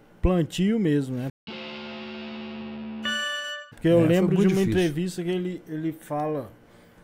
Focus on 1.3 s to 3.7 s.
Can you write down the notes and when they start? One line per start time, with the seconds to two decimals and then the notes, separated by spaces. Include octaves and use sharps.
1.48 A3 F#4 C5
3.05 D5 F#6